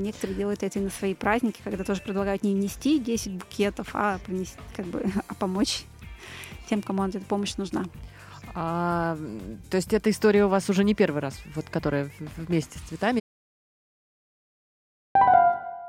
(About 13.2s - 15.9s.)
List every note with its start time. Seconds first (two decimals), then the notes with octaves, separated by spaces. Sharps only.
15.15 G5
15.21 B5
15.27 F#5
15.34 F5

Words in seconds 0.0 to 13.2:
Некоторые делают это и на свои праздники, когда тоже предлагают не внести 10 букетов, а, принести, как бы, а помочь тем, кому эта помощь нужна. А, то есть эта история у вас уже не первый раз, вот которая вместе с цветами